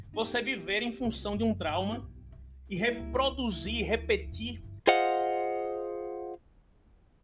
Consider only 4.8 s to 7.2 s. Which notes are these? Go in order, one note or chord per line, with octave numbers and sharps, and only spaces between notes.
F4 G#4 C5 D#5 F5 F#5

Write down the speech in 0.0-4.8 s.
Você viver em função de um trauma e reproduzir, repetir